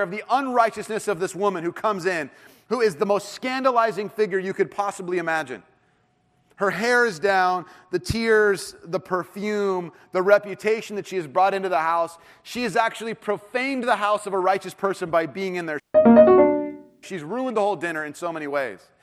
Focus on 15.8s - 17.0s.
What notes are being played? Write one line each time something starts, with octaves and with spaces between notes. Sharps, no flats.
D#5
A#3
D#5
F#4
D4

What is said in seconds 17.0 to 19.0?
She's ruined the whole dinner in so many ways.